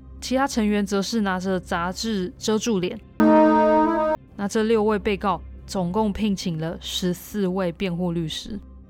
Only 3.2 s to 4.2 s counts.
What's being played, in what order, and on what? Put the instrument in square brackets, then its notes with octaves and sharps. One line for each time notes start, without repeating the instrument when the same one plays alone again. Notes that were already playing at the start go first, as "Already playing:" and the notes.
Already playing: [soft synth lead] A3 [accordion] D#4
[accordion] E4
D#4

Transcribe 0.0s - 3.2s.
其他成员则是拿着杂志遮住脸。